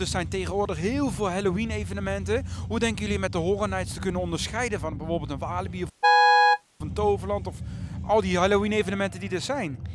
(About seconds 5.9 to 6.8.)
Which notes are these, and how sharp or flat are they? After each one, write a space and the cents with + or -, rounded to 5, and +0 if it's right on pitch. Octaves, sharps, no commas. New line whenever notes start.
B4 +0 G#5 +0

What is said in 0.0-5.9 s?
Er zijn tegenwoordig heel veel Halloween evenementen. Hoe denken jullie met de Horror Nights te kunnen onderscheiden van bijvoorbeeld een Walibi of